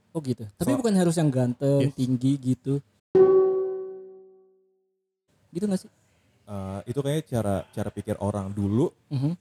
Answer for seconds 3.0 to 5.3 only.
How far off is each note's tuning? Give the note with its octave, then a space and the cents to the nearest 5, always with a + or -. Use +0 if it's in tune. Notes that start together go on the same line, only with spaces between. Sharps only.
F#4 +40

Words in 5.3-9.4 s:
Gitu gak sih? Eh, itu kayaknya cara cara pikir orang dulu Mhm.